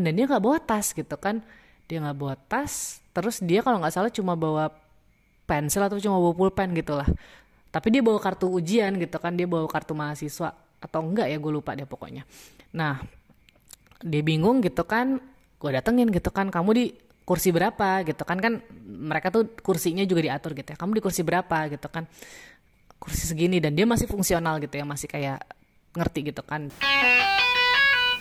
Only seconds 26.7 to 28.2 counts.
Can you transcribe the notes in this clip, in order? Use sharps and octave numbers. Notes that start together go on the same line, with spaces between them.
C#4
B3
G4
B4
B4
C#5
B4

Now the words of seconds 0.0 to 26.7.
Dan dia nggak bawa tas gitu kan. Dia nggak bawa tas terus dia kalau nggak salah cuma bawa pensil atau cuma bawa pulpen gitu lah tapi dia bawa kartu ujian gitu kan dia bawa kartu mahasiswa atau enggak ya gue lupa dia pokoknya. Nah dia bingung gitu kan gue datengin gitu kan kamu di kursi berapa? gitu kan. Kan mereka tuh kursinya juga diatur gitu ya kamu di kursi berapa? gitu kan kursi segini dan dia masih fungsional gitu ya masih kayak ngerti gitu kan.